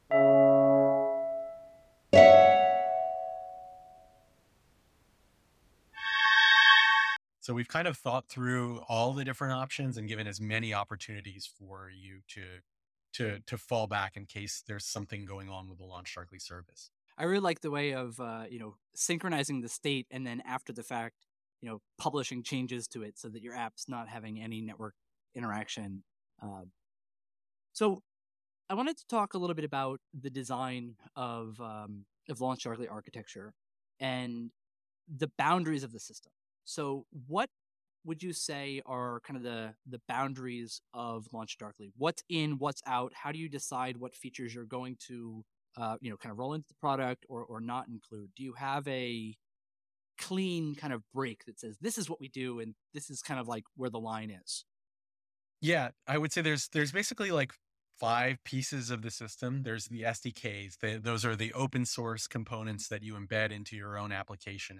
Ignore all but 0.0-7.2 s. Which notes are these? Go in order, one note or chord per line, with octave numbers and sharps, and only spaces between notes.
C#3 E5
C#5 E5 F#5
A5 C#6 G6 G#6 A#6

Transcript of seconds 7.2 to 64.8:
So we've kind of thought through all the different options and given as many opportunities for you to to to fall back in case there's something going on with the LaunchDarkly service. I really like the way of uh, you know synchronizing the state and then after the fact, you know, publishing changes to it so that your app's not having any network interaction. Uh, so I wanted to talk a little bit about the design of um, of LaunchDarkly architecture and the boundaries of the system. So, what would you say are kind of the the boundaries of LaunchDarkly? What's in, what's out? How do you decide what features you're going to, uh, you know, kind of roll into the product or or not include? Do you have a clean kind of break that says this is what we do and this is kind of like where the line is? Yeah, I would say there's there's basically like five pieces of the system. There's the SDKs. Those are the open source components that you embed into your own application.